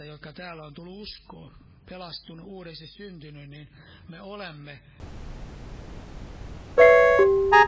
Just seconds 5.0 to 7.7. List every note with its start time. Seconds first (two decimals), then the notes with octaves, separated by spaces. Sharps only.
6.78 B4 C#5 E5 C7
7.19 G4
7.52 G#4 G#5 A#5